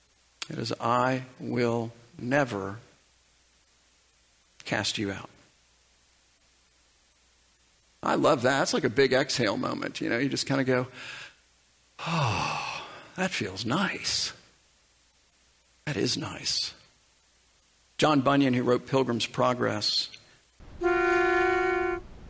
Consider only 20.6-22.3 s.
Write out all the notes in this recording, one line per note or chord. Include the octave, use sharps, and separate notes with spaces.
F4 F#4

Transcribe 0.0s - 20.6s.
It is, I will never cast you out. I love that. It's like a big exhale moment. You know, you just kind of go, oh, that feels nice. That is nice. John Bunyan, who wrote Pilgrim's Progress